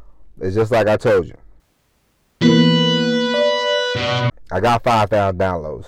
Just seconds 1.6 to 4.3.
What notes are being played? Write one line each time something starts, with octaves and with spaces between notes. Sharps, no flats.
E3 A#3 B3 B4
D5
B2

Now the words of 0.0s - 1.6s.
It's just like I told you.